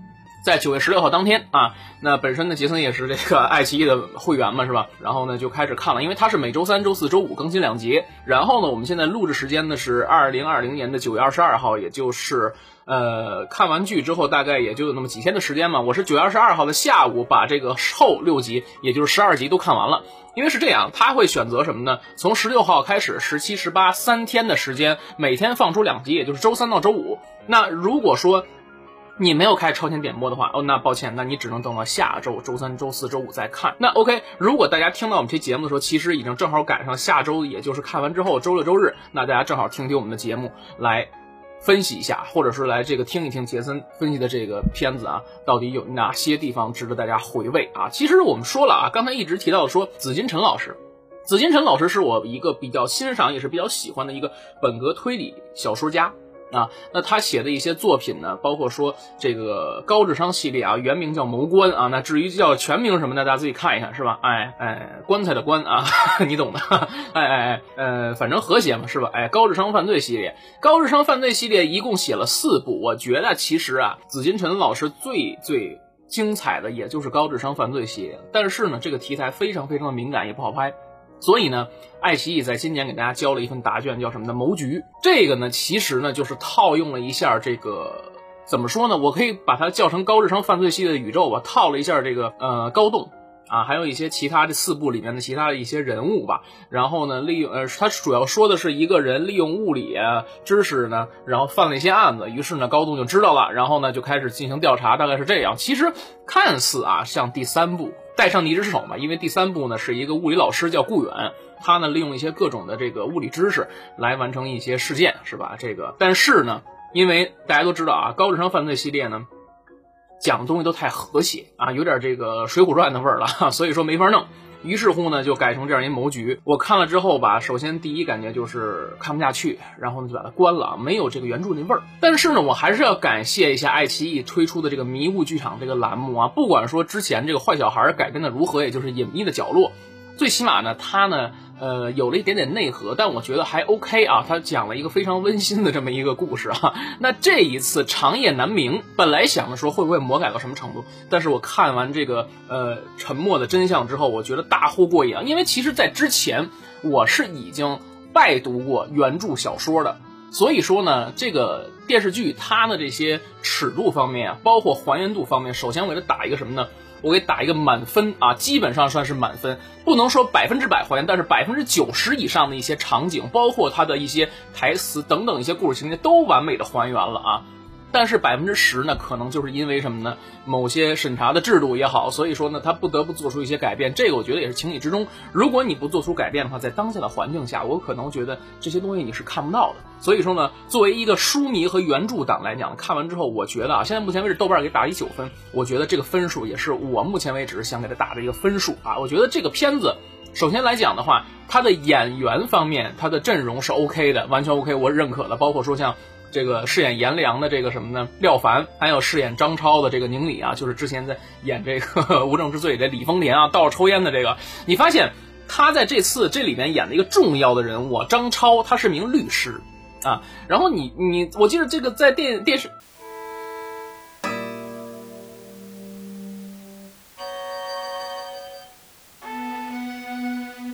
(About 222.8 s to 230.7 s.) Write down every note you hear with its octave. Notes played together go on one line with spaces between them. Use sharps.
E4 A4
A#2 G3 A#3 E4 D5 D#6 E6
B3 C#5 A#5 C#6 G6
B3 A4
F#5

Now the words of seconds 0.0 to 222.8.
在九月十六号当天啊，那本身呢，杰森也是这个爱奇艺的会员嘛，是吧？然后呢，就开始看了，因为它是每周三、周四周五更新两集。然后呢，我们现在录制时间呢是二零二零年的九月二十二号，也就是呃，看完剧之后大概也就有那么几天的时间嘛。我是九月二十二号的下午把这个后六集，也就是十二集都看完了。因为是这样，他会选择什么呢？从十六号开始，十七、十八三天的时间，每天放出两集，也就是周三到周五。那如果说你没有开超前点播的话，哦，那抱歉，那你只能等到下周周三、周四周五再看。那 OK，如果大家听到我们这节目的时候，其实已经正好赶上下周，也就是看完之后周六周日，那大家正好听听我们的节目来 分析一下，或者是来这个听一听杰森分析的这个片子啊，到底有哪些地方值得大家回味啊？其实我们说了啊，刚才一直提到说紫金陈老师，紫金陈老师是我一个比较欣赏也是比较喜欢的一个本格推理小说家。啊，那他写的一些作品呢，包括说这个高智商系列啊，原名叫谋官啊，那至于叫全名什么的，大家自己看一看，是吧？哎哎，棺材的棺啊，你懂的。哎哎哎，呃，反正和谐嘛，是吧？哎，高智商犯罪系列，高智商犯罪系列一共写了四部，我觉得其实啊，紫金陈老师最最精彩的也就是高智商犯罪系列，但是呢，这个题材非常非常的敏感，也不好拍。所以呢，爱奇艺在今年给大家交了一份答卷，叫什么呢？谋局。这个呢，其实呢，就是套用了一下这个，怎么说呢？我可以把它叫成高智商犯罪系列的宇宙吧，套了一下这个呃高栋啊，还有一些其他的四部里面的其他的一些人物吧。然后呢，利用呃，他主要说的是一个人利用物理知识呢，然后犯了一些案子。于是呢，高栋就知道了，然后呢，就开始进行调查，大概是这样。其实看似啊，像第三部。带上你一只手嘛，因为第三部呢是一个物理老师叫顾远，他呢利用一些各种的这个物理知识来完成一些事件，是吧？这个，但是呢，因为大家都知道啊，高智商犯罪系列呢讲的东西都太和谐啊，有点这个《水浒传》的味儿了，所以说没法弄。于是乎呢，就改成这样一谋局。我看了之后吧，首先第一感觉就是看不下去，然后呢就把它关了，没有这个原著那味儿。但是呢，我还是要感谢一下爱奇艺推出的这个迷雾剧场这个栏目啊，不管说之前这个坏小孩改编的如何，也就是隐秘的角落，最起码呢，他呢。呃，有了一点点内核，但我觉得还 OK 啊。他讲了一个非常温馨的这么一个故事啊。那这一次长夜难明，本来想着说会不会魔改到什么程度，但是我看完这个呃沉默的真相之后，我觉得大呼过瘾啊。因为其实，在之前我是已经拜读过原著小说的，所以说呢，这个电视剧它的这些尺度方面啊，包括还原度方面，首先我给它打一个什么呢？我给打一个满分啊，基本上算是满分，不能说百分之百还原，但是百分之九十以上的一些场景，包括它的一些台词等等一些故事情节都完美的还原了啊。但是百分之十呢，可能就是因为什么呢？某些审查的制度也好，所以说呢，他不得不做出一些改变。这个我觉得也是情理之中。如果你不做出改变的话，在当下的环境下，我可能觉得这些东西你是看不到的。所以说呢，作为一个书迷和原著党来讲，看完之后，我觉得啊，现在目前为止豆瓣给打一九分，我觉得这个分数也是我目前为止想给他打的一个分数啊。我觉得这个片子，首先来讲的话，它的演员方面，它的阵容是 OK 的，完全 OK，我认可的。包括说像。这个饰演颜良的这个什么呢？廖凡，还有饰演张超的这个宁理啊，就是之前在演这个《无证之罪》的李丰田啊，到处抽烟的这个，你发现他在这次这里面演了一个重要的人物，张超，他是名律师啊。然后你你，我记得这个在电电视。